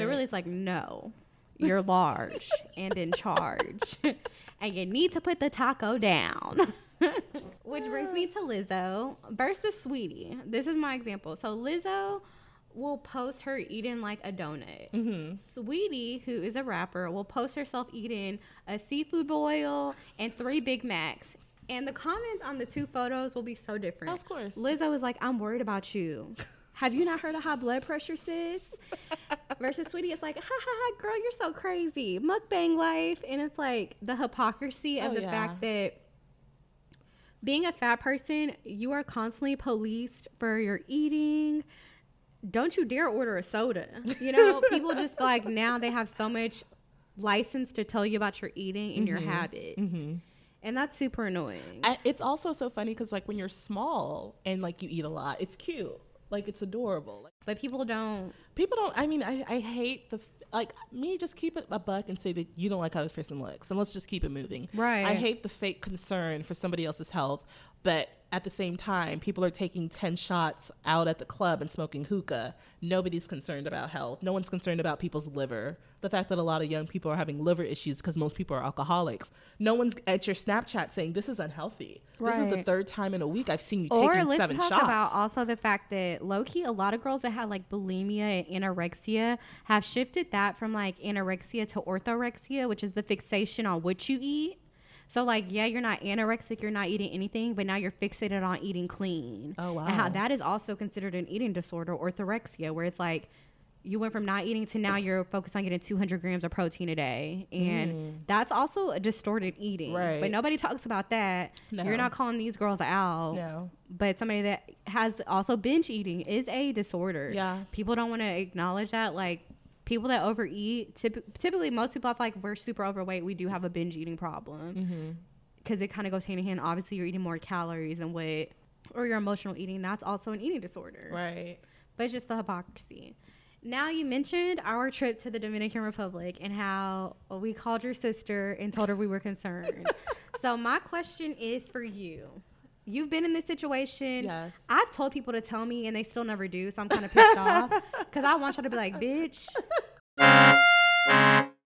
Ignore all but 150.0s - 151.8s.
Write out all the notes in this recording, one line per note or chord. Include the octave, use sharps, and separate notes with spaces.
C#3 G#3 C4 F5
C#3 G#3 C4